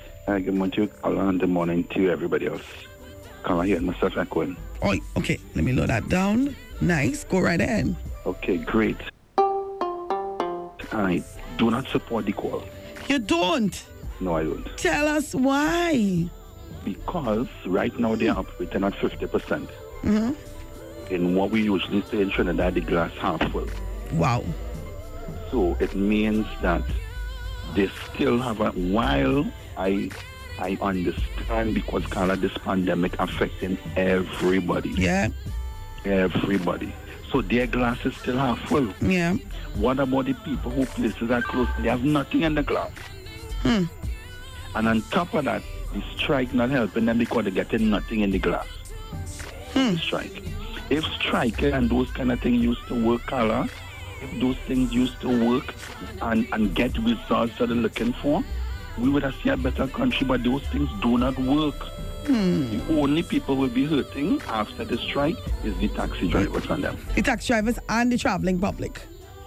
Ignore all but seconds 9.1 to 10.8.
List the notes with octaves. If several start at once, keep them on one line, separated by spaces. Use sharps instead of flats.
G4
F4
G3
F3